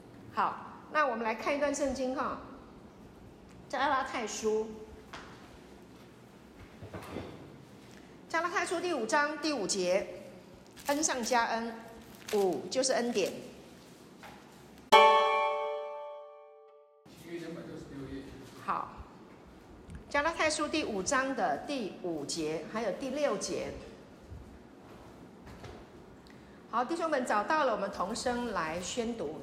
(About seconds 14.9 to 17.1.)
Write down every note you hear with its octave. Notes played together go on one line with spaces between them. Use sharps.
A4 D5 G5 C#6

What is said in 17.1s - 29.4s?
好，加拉太书第五章的第五节，还有第六节。好，弟兄们找到了，我们同声来宣读。